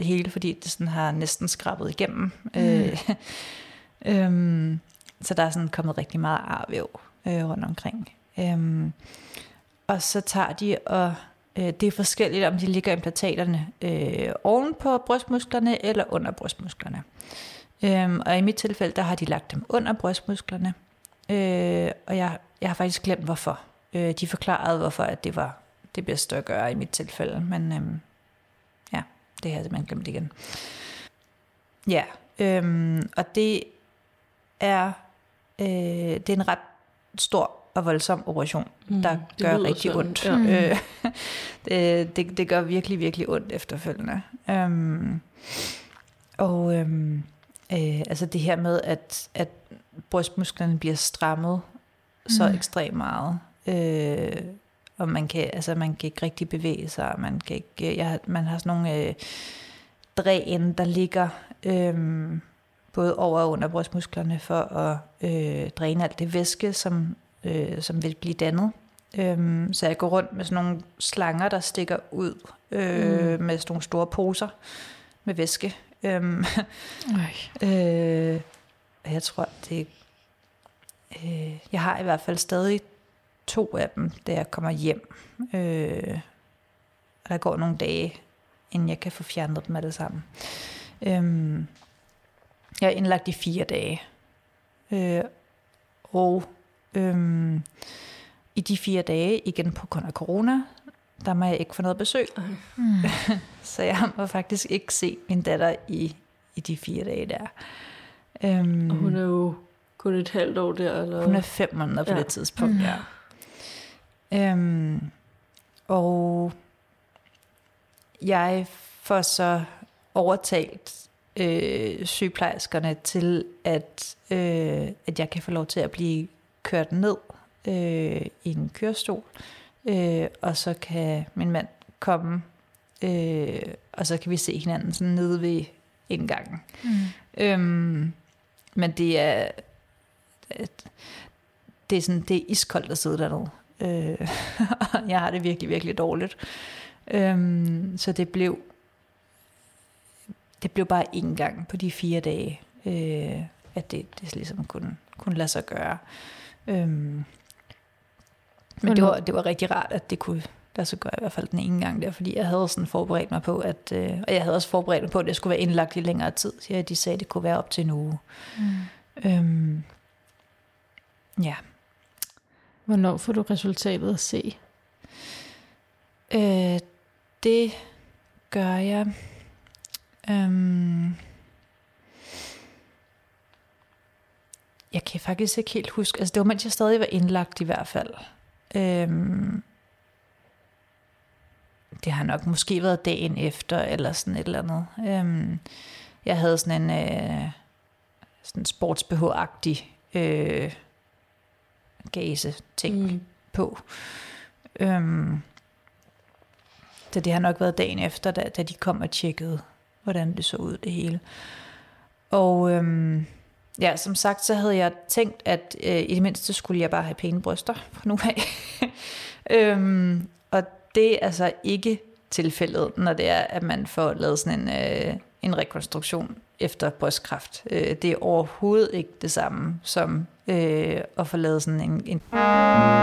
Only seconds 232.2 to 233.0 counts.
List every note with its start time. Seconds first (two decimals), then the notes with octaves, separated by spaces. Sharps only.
232.32 G#3 A#3
232.54 C#4
232.74 A#2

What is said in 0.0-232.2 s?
det hele, fordi det sådan har næsten skrabet igennem. Mm. Øh, øhm, så der er sådan kommet rigtig meget arvæv øh, rundt omkring. Øhm, og så tager de og Øh, det er forskelligt, om de ligger implantaterne øh, oven på brystmusklerne eller under brystmusklerne. Øh, og i mit tilfælde, der har de lagt dem under brystmusklerne. øh, og jeg, jeg har faktisk glemt hvorfor. Øh, de forklarede, hvorfor at det var det bedste at gøre i mit tilfælde, men øh, ja, det har jeg simpelthen glemt igen. Ja, øh, og det er, øh, det er en ret stor og voldsom operation, mm, der gør rigtig sådan. ondt. Ja. Øh, det, det, det gør virkelig, virkelig ondt efterfølgende. Um, og um, øh, altså det her med, at, at brystmusklerne bliver strammet mm. så ekstremt meget, øh, og man kan, altså man kan ikke rigtig bevæge sig, man kan ikke, jeg, man har sådan nogle øh, dræn, der ligger øh, både over og under brystmusklerne for at øh, dræne alt det væske, som øh, som vil blive dannet. Øhm, så jeg går rundt med sådan nogle slanger, der stikker ud øh, mm. med sådan nogle store poser med væske. Øhm, øh, jeg tror, det øh, Jeg har i hvert fald stadig to af dem, da jeg kommer hjem. Øh, og der går nogle dage, inden jeg kan få fjernet dem alle sammen. Øhm, jeg er indlagt i fire dage. Øh, og Øhm, I de fire dage, igen på grund af corona, der må jeg ikke få noget besøg. Mm. så jeg må faktisk ikke se min datter i, i de fire dage der. Øhm, og hun er jo kun et halvt år der? Eller? Hun er fem måneder på ja. det tidspunkt, mm. ja. Øhm, og jeg får så overtalt øh, sygeplejerskerne til, at, øh, at jeg kan få lov til at blive kørt ned øh, i en kørestol, øh, og så kan min mand komme, øh, og så kan vi se hinanden sådan nede ved indgangen. Mm. Øhm, men det er, det er sådan, det er iskoldt at sidde dernede. Øh, jeg har det virkelig, virkelig dårligt. Øhm, så det blev, det blev bare en gang på de fire dage, øh, at det, det ligesom kunne, kunne lade sig gøre. Øhm, men det var, det var rigtig rart, at det kunne lade sig gøre i hvert fald den ene gang der, fordi jeg havde sådan forberedt mig på, at, øh, og jeg havde også forberedt mig på, at det skulle være indlagt i længere tid. Så de sagde, at det kunne være op til en uge. Mm. Øhm, ja. Hvornår får du resultatet at se? Øh, det gør jeg. Øhm, Jeg kan faktisk ikke helt huske. Altså det var mens jeg stadig var indlagt i hvert fald. Øhm, det har nok måske været dagen efter, eller sådan et eller andet. Øhm, jeg havde sådan en øh, sådan sportsbh-agtig øh, gase ting mm. på. Øhm, så det har nok været dagen efter, da, da de kom og tjekkede, hvordan det så ud det hele. Og øhm, Ja, som sagt, så havde jeg tænkt, at øh, i det mindste skulle jeg bare have pæne bryster fra nu af. øhm, og det er altså ikke tilfældet, når det er, at man får lavet sådan en, øh, en rekonstruktion efter brystkræft. Øh, det er overhovedet ikke det samme som øh, at få lavet sådan en, en